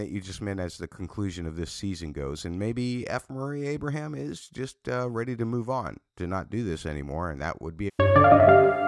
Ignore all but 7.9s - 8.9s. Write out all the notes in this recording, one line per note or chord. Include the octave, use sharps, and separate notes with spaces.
G2 C#5
D3 D5
F5
G2 D#5
E5
G3 F5